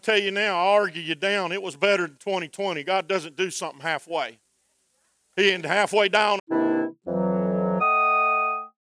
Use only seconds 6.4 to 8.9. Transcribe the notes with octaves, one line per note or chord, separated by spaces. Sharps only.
C3 D#3 E3 A#3 D4 E4
F2 E3 F#3
A3 D#5 F#5 G5 D#6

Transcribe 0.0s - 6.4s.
tell you now, I'll argue you down. It was better than 2020. God doesn't do something halfway. He didn't halfway down